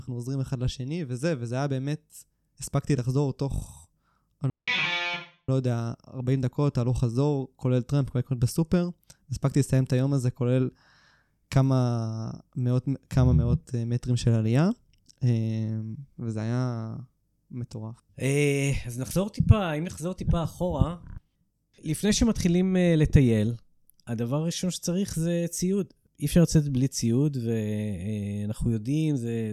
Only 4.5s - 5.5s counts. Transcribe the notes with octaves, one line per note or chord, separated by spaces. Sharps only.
B3
F#3
D#3
F3